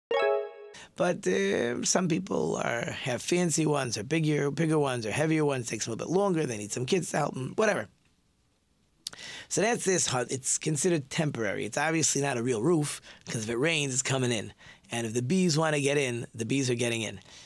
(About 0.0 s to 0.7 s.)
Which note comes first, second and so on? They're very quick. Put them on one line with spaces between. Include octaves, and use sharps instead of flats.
A#4 C#5 G#5 E5 G#4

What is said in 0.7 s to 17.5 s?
but uh, some people are have fancy ones, or bigger, bigger ones, or heavier ones. Takes a little bit longer. They need some kids to help them. Whatever. So that's this hut. It's considered temporary. It's obviously not a real roof because if it rains, it's coming in. And if the bees want to get in, the bees are getting in,